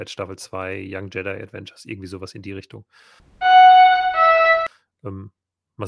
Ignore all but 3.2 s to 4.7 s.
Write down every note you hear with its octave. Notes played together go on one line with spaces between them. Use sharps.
F#5
E5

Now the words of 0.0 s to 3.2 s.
Batch Staffel 2, Young Jedi Adventures, irgendwie sowas in die Richtung.